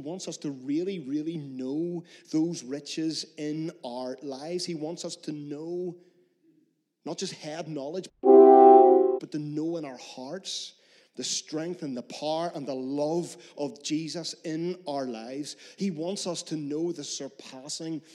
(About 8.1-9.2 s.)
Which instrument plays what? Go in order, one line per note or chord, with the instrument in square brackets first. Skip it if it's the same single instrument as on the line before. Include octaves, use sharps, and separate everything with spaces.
[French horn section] C4 E4 F#4 G4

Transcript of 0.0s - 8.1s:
wants us to really, really know those riches in our lives. He wants us to know not just head knowledge,